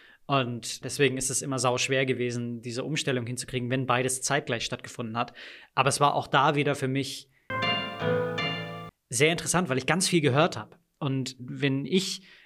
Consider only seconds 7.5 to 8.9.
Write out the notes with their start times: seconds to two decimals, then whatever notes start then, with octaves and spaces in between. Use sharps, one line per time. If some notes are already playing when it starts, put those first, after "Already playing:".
Already playing: A2 G3 C4 C5
7.62 D5 F5
8.00 A2 E3 B3
8.38 D5 F5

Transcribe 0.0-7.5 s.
Und deswegen ist es immer sau schwer gewesen, diese Umstellung hinzukriegen, wenn beides zeitgleich stattgefunden hat. Aber es war auch da wieder für mich